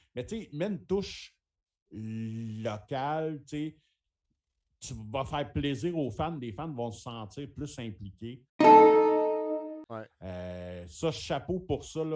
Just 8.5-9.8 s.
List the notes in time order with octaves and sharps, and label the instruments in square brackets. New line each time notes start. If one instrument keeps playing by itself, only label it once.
[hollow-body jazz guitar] D#4 A4